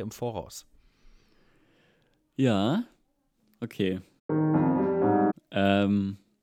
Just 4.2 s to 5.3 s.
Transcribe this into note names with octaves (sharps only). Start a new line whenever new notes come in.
D#3
F2
G3
G#2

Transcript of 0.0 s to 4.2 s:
im Voraus. Ja, okay.